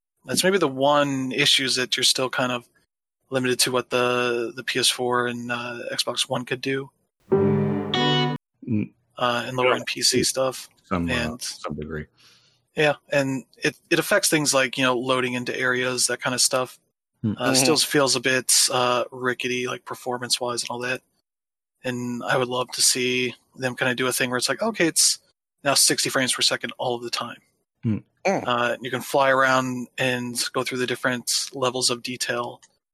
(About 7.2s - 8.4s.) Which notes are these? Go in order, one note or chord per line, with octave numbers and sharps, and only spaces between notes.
G#2 D3 G3
B3 F#4